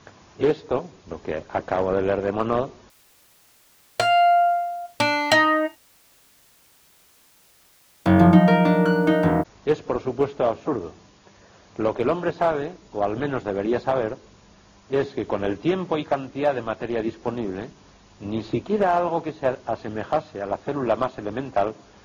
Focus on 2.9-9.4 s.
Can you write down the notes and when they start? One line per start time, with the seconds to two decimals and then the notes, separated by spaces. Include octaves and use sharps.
4.00 F5
5.00 D4
5.32 D#4
8.06 F#1
8.19 F3
8.33 D#4
8.48 A#4
8.65 D4
8.85 F#6
9.07 D#4
9.23 E1